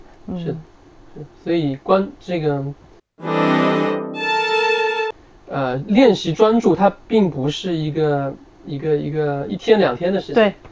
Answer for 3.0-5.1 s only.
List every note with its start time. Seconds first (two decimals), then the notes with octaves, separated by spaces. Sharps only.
3.23 E3 G3 C4 D4 A4 D#5
4.18 A4 A#4 A5